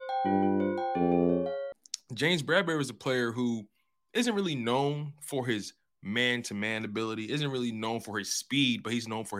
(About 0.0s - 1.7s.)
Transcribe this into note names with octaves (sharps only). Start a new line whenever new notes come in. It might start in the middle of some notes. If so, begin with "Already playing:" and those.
Already playing: C5
G5
G2 F4
F4
C5
G5
F2 G#4
G#4
C#5
F5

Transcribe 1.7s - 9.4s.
James Bradberry is a player who isn't really known for his man-to-man ability, isn't really known for his speed, but he's known for